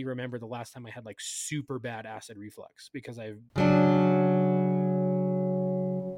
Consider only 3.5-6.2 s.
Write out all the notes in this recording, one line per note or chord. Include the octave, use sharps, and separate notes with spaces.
C#3 F#3 D4